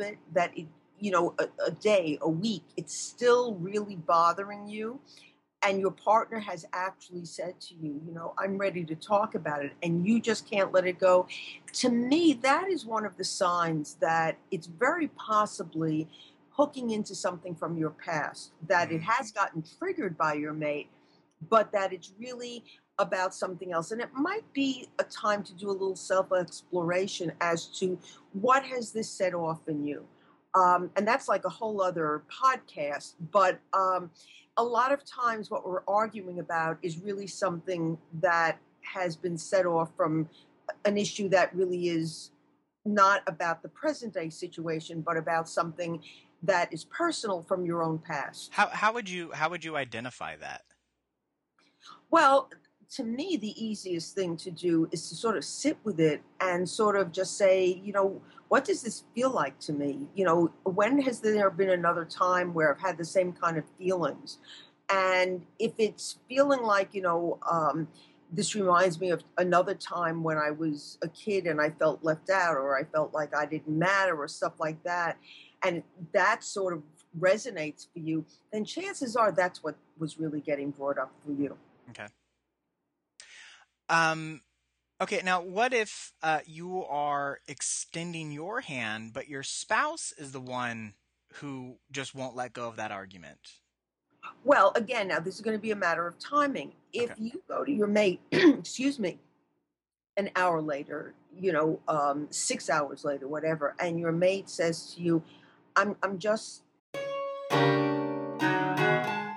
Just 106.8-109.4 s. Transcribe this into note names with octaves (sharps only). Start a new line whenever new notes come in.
C#5
C#3 A3 C#4 D4 G4 A#4
D3 F#3 D#4 A#5
B2 D#3 F#4 G#4
G#3 A5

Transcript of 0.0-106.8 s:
it, that it, you know, a, a day, a week, it's still really bothering you, and your partner has actually said to you, you know, I'm ready to talk about it, and you just can't let it go, to me, that is one of the signs that it's very possibly hooking into something from your past, that it has gotten triggered by your mate, but that it's really about something else. And it might be a time to do a little self exploration as to what has this set off in you. Um, and that's like a whole other podcast. But um, a lot of times, what we're arguing about is really something that has been set off from an issue that really is not about the present day situation, but about something that is personal from your own past. How how would you how would you identify that? Well, to me, the easiest thing to do is to sort of sit with it and sort of just say, you know, what does this feel like to me? You know, when has there been another time where I've had the same kind of feelings? And if it's feeling like, you know, um, this reminds me of another time when I was a kid and I felt left out or I felt like I didn't matter or stuff like that, and that sort of resonates for you, then chances are that's what was really getting brought up for you. Okay. Um, okay. Now, what if uh, you are extending your hand, but your spouse is the one who just won't let go of that argument? Well, again, now this is going to be a matter of timing. If Okay. you go to your mate, excuse me, an hour later, you know, um, six hours later, whatever, and your mate says to you, "I'm, I'm just